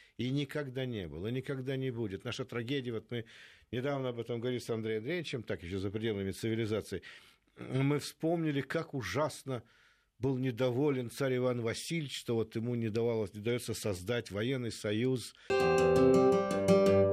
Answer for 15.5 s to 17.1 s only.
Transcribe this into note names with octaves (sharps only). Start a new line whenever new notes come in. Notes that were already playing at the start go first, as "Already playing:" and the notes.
Already playing: G4 C5
E2
E2
C3
G3
G3
G2
G3
G2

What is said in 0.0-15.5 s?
И никогда не было, и никогда не будет. Наша трагедия, вот мы недавно об этом говорили с Андреем Андреевичем, так еще за пределами цивилизации, мы вспомнили, как ужасно был недоволен царь Иван Васильевич, что вот ему не, давалось, не дается создать военный союз